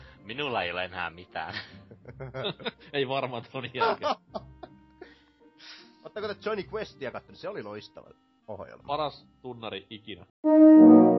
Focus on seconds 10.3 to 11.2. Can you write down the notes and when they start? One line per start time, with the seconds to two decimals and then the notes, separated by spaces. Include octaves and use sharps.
10.43 D#4
10.76 B2 F#3 A#3